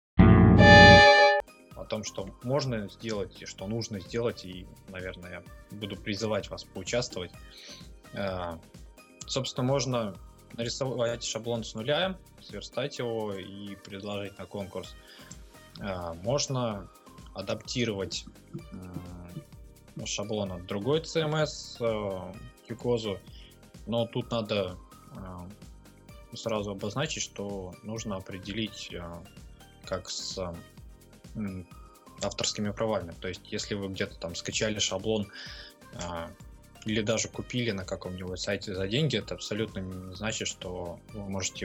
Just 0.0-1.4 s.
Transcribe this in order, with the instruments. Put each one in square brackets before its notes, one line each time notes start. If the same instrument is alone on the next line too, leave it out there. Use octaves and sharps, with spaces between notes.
[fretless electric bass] A#1 F#2 A2
[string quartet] G#4 D5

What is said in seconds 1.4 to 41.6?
о том, что можно сделать и что нужно сделать, и, наверное, я буду призывать вас поучаствовать. А, собственно, можно нарисовать шаблон с нуля, сверстать его и предложить на конкурс. Можно адаптировать шаблон от другой CMS, Qcose, но тут надо сразу обозначить, что нужно определить как с авторскими правами. То есть, если вы где-то там скачали шаблон или даже купили на каком-нибудь сайте за деньги, это абсолютно не значит, что вы можете